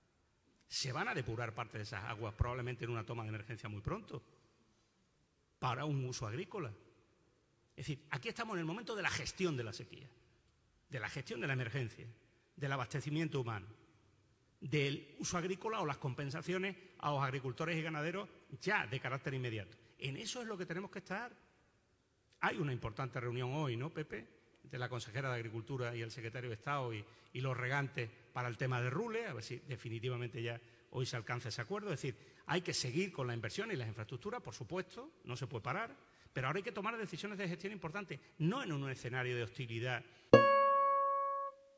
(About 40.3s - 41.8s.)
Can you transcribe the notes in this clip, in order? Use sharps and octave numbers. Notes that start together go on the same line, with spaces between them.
C#5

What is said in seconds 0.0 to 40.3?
Se van a depurar parte de esas aguas probablemente en una toma de emergencia muy pronto, para un uso agrícola. Es decir, aquí estamos en el momento de la gestión de la sequía, de la gestión de la emergencia, del abastecimiento humano, del uso agrícola o las compensaciones a los agricultores y ganaderos ya de carácter inmediato. En eso es lo que tenemos que estar. Hay una importante reunión hoy, ¿no, Pepe? Entre la consejera de Agricultura y el secretario de Estado y, y los regantes para el tema de Rule, a ver si definitivamente ya hoy se alcanza ese acuerdo. Es decir, hay que seguir con la inversión y las infraestructuras, por supuesto, no se puede parar pero ahora hay que tomar decisiones de gestión importantes, no en un escenario de hostilidad